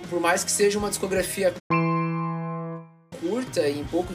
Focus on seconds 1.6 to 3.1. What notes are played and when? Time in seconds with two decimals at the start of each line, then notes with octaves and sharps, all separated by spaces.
1.70 E3 C6 D7 E7